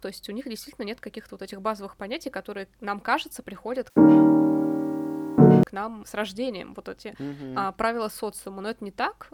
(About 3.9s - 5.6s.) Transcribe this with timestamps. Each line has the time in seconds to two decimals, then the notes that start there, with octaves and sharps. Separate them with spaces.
3.96 D#3 G3 A#3 C#4
5.38 A#2 D3 F#3 A#3 D#4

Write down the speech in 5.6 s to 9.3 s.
к нам с рождением. Вот эти Мгм. а, правила социума. Но это не так.